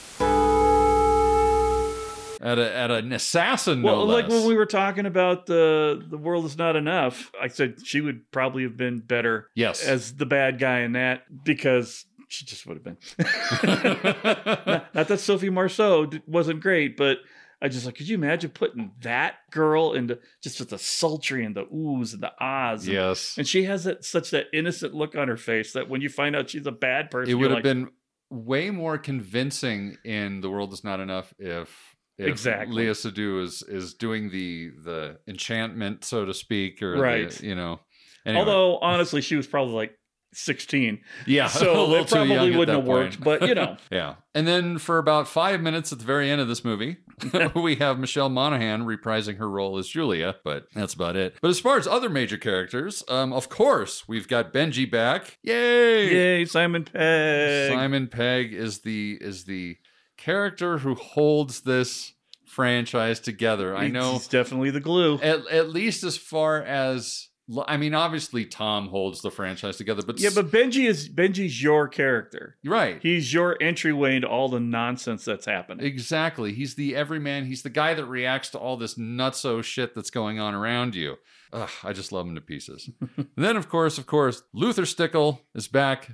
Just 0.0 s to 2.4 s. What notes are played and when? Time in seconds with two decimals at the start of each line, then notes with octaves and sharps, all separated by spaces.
0.20 B1 G2 G#4 A4 B4 G#5